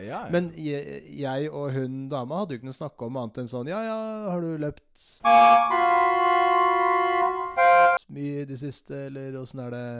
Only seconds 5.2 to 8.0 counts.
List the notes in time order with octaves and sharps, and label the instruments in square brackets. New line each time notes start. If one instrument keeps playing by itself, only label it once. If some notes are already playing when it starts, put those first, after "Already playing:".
[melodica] A#3 G#5 C#6 D6
F4 F#4 B5 C6
C5 F5 G5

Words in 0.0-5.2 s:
ja, ja. Men jeg, jeg og hun dama hadde jo ikke noe å snakke om annet enn sånn Ja, ja, har du løpt